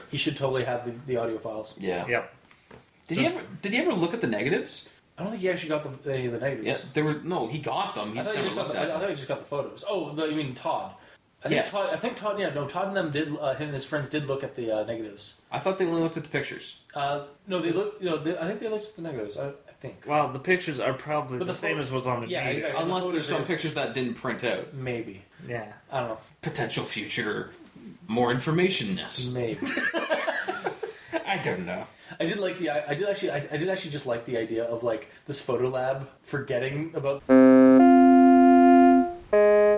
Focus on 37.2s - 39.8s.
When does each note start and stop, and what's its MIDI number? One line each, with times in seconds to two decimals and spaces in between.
37.29 37.76 48
37.29 38.99 60
37.79 39.21 65
39.32 39.74 56